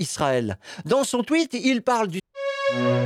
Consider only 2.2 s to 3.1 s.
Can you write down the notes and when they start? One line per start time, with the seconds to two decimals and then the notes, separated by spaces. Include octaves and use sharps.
2.33 C#5
2.68 B2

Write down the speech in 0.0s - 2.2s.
Israël. Dans son tweet, il parle du